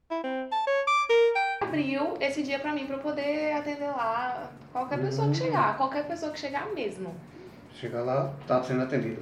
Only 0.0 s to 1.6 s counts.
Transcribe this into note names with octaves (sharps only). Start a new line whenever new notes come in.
E4
C4
A5
C#5
D6
A#4
G5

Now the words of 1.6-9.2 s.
abriu esse dia pra mim pra eu poder atender lá qualquer pessoa que chegar, qualquer pessoa que chegar mesmo. Chega lá, tá sendo atendido.